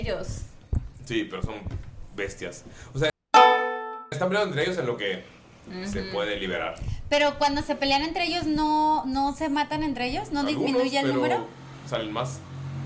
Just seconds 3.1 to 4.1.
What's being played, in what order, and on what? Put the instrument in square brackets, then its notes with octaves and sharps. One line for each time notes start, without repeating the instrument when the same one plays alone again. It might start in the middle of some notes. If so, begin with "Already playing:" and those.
[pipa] B3 A4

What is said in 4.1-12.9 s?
están peleando entre ellos en lo que se puede liberar. Pero cuando se pelean entre ellos, ¿no, no se matan entre ellos? ¿No Algunos, disminuye el pero número? Salen más